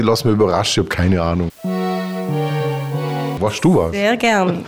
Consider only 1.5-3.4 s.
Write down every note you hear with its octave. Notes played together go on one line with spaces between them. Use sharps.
F#3 F#4 A#4 E5
D3 D4 A#4 C#5 G5
D3
C#3
D3 A#3 C#4 F#4 B4 F#5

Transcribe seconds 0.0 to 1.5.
Ich lasse mich überraschen, ich habe keine Ahnung.